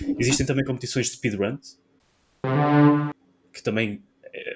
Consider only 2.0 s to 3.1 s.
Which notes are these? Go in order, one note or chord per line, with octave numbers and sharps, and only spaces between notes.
C3
D3